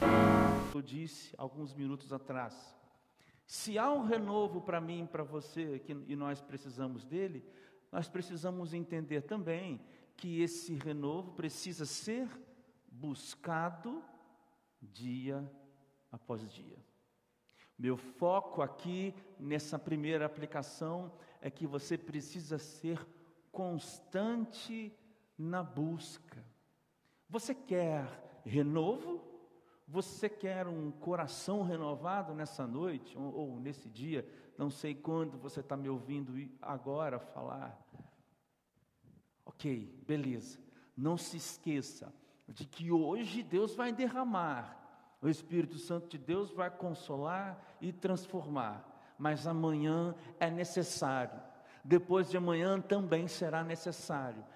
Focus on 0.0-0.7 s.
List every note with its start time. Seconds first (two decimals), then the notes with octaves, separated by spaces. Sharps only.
0.02 G#2 E3 A#3 C#4 E4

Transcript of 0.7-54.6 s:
eu disse alguns minutos atrás. Se há um renovo para mim para você, que, e nós precisamos dele, nós precisamos entender também que esse renovo precisa ser buscado dia após dia. Meu foco aqui nessa primeira aplicação é que você precisa ser constante na busca. Você quer renovo? Você quer um coração renovado nessa noite ou, ou nesse dia? Não sei quando você está me ouvindo agora falar. Ok, beleza. Não se esqueça de que hoje Deus vai derramar, o Espírito Santo de Deus vai consolar e transformar, mas amanhã é necessário depois de amanhã também será necessário.